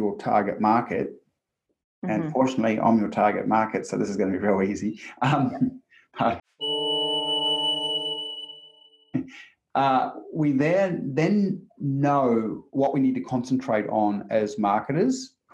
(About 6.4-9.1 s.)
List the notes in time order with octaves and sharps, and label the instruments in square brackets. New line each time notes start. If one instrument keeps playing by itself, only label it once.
[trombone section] D3 D#3 A4 [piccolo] F#7